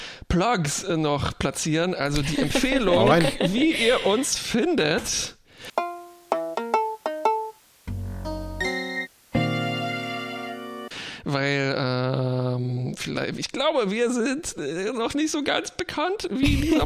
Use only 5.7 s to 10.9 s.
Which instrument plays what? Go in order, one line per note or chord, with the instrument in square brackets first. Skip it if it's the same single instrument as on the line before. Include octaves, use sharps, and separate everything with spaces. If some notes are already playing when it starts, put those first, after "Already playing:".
[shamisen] F4
E3
A#3
A4
D#4
A4
[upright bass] F#1
[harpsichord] D#4
[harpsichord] F#3 C4 [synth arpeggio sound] A#6 C7
[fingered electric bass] A#2 D#3 [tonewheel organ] A#3 F#4 D5 [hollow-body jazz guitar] C4 [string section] F5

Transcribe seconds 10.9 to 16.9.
weil ähm, vielleicht, ich glaube, wir sind äh, noch nicht so ganz bekannt wie dieser